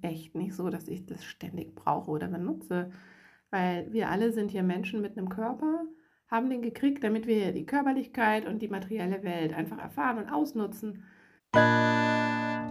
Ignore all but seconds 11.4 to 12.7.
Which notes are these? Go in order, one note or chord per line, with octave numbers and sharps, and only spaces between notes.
A#2 D4 D#5 B5 F#6 G#6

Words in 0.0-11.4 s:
echt nicht so, dass ich das ständig brauche oder benutze, weil wir alle sind hier Menschen mit einem Körper haben den gekriegt, damit wir die Körperlichkeit und die materielle Welt einfach erfahren und ausnutzen.